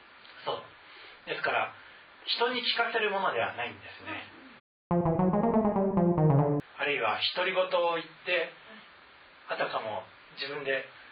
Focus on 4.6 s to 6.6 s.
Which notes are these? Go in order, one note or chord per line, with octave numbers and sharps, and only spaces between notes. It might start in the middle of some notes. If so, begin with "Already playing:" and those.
F3
E3
F#3
G#3
A#3
A3
G#3
G3
F3
D#3
C#3
D3